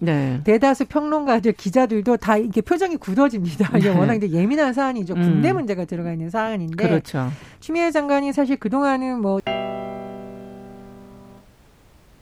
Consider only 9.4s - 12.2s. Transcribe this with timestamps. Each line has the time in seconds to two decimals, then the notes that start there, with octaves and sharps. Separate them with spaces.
9.46 B2 G3 E5 G5 C7 F7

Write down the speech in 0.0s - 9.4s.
네. 대다수 평론가들 기자들도 다 이게 표정이 굳어집니다. 이게 네. 워낙 이제 예민한 사안이죠. 음. 군대 문제가 들어가 있는 사안인데 그렇죠. 추미애 장관이 사실 그동안은 뭐